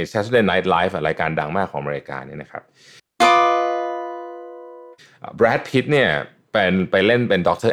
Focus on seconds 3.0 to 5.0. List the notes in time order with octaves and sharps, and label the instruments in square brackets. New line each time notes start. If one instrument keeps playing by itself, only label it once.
[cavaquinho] F4 B4 D#5 D6